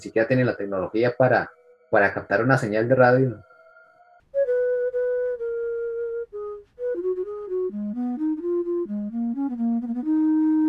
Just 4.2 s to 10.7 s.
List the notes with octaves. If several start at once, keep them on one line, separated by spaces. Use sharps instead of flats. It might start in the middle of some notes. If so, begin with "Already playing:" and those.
C#5
B4
B4
A#4
G#4
B4
F4
F#4
F#4
G#4
F#4
G#3
B3
D#4
D#4
F4
F4
G#3
A#3
C#4
B3
A#3
B3
A#3
B3
D#4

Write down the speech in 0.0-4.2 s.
siquiera tienen la tecnología para, para captar una señal de radio,